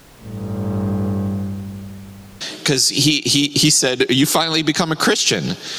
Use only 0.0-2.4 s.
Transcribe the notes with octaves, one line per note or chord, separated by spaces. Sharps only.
A1 G2